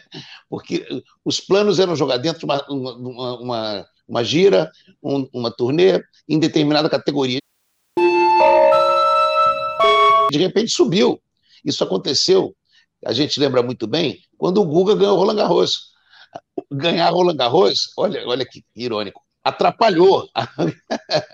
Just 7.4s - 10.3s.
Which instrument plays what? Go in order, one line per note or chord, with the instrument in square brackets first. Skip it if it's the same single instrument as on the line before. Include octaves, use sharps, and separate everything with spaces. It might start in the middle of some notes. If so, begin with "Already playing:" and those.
[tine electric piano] F4 [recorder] A5
[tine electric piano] C#5 D#5 A#5
[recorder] E6
[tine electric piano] G#4 E5 [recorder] C#6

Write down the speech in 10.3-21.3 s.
De repente subiu. Isso aconteceu, a gente lembra muito bem, quando o Guga ganhou o Roland Garros. Ganhar Roland Garros, olha, olha que irônico atrapalhou